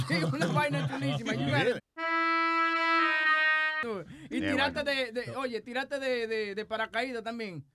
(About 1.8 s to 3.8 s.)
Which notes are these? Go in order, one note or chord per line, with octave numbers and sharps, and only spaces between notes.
E4
E4
D#4
D#4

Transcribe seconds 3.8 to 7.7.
Y tirarte de, de- oye, tirarte de, de, de paracaídas también.